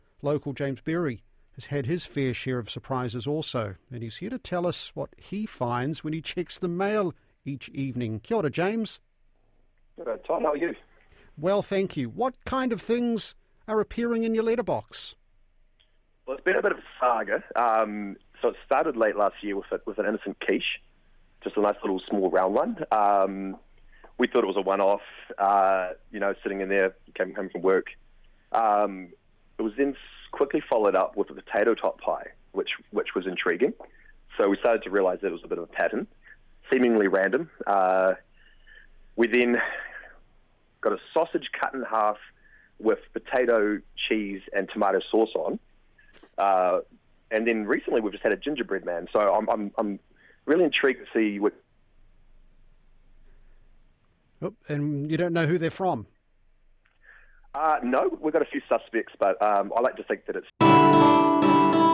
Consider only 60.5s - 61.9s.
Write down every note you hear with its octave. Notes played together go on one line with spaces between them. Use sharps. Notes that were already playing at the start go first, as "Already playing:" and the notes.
D3 G3 C#4 E4
E4
D4
D3 G3 C#4 E4
E4